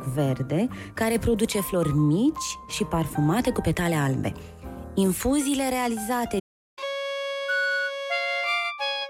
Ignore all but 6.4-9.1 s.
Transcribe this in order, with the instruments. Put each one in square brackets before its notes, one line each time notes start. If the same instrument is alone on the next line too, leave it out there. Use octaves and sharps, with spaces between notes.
[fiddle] C#5
[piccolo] F#6
F5
[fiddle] D6
[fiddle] C#5 [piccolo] G#5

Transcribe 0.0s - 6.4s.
verde care produce flori mici și parfumate cu petale albe. Infuziile realizate